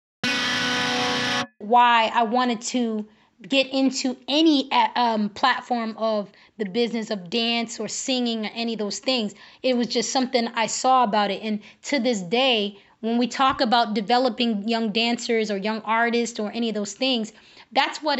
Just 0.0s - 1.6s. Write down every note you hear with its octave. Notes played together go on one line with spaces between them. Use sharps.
B3 C#4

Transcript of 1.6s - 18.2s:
why I wanted to get into any uh, um, platform of the business of dance or singing or any of those things. It was just something I saw about it. And to this day, when we talk about developing young dancers or young artists or any of those things, that's what